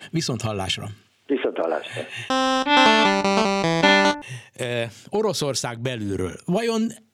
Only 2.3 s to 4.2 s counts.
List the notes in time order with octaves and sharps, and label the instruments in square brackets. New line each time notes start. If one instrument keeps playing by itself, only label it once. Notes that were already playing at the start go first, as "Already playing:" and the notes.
Already playing: [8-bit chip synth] C4
[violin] D4
[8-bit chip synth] C4
A3
G3
G3
A3
G3
E3
[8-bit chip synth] G3 [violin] D4
[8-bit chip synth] D4